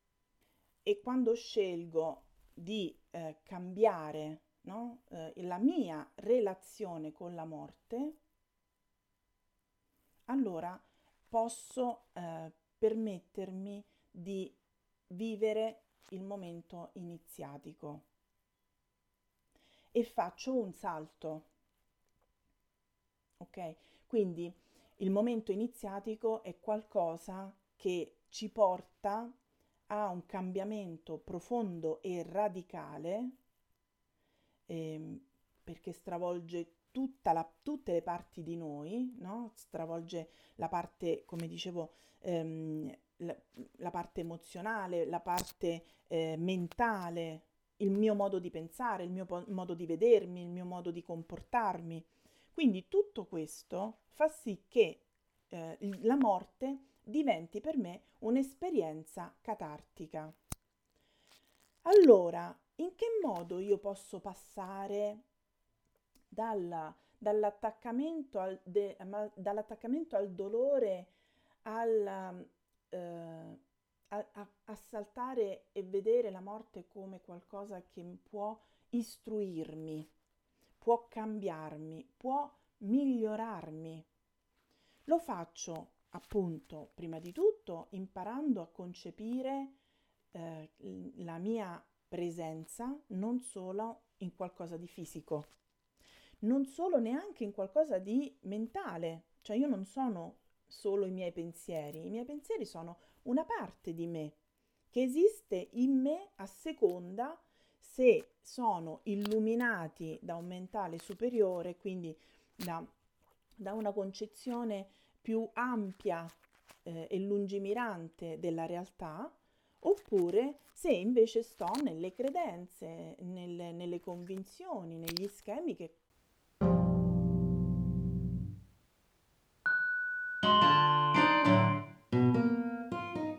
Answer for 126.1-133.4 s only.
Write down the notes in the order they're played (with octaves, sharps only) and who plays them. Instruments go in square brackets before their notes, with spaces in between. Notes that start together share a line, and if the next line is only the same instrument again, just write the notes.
[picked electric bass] B1 G2 F3 G3
[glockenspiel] F#6
[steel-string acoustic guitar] G#3 F#4 [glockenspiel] C6 F#7 G7
[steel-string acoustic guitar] D3 F4 A5
[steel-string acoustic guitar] D4 D#4 D5 [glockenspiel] C7 D7
[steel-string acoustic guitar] A2 D3 F#3
B2
A#3
F4
D#4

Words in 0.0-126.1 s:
E quando scelgo di eh, cambiare no, eh, la mia relazione con la morte, allora posso eh, permettermi di vivere il momento iniziatico e faccio un salto. Ok? Quindi il momento iniziatico è qualcosa che ci porta a un cambiamento profondo e radicale ehm, perché stravolge la, tutte le parti di noi, no? stravolge la parte, come dicevo, ehm, la, la, parte emozionale, la parte eh, mentale, il mio modo di pensare, il mio po- modo di vedermi, il mio modo di comportarmi. Quindi tutto questo fa sì che eh, la morte diventi per me un'esperienza catartica. Allora, in che modo io posso passare dalla, dall'attaccamento, al de, ma, dall'attaccamento al dolore al, eh, a, a, a saltare e vedere la morte come qualcosa che può istruirmi, può cambiarmi, può migliorarmi. Lo faccio appunto, prima di tutto, imparando a concepire eh, la mia presenza non solo in qualcosa di fisico, non solo neanche in qualcosa di mentale, cioè io non sono solo i miei pensieri, i miei pensieri sono una parte di me che esiste in me a seconda se sono illuminati da un mentale superiore, quindi da, da una concezione più ampia eh, e lungimirante della realtà, oppure se invece sto nelle credenze, nelle, nelle convinzioni, negli schemi che